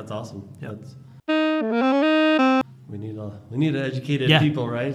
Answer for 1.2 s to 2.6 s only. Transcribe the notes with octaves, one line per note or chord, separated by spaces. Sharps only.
D#4
A3
A#3
C4
C#4
D#4
C4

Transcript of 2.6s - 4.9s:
we need a, we need educated Yeah. people, right?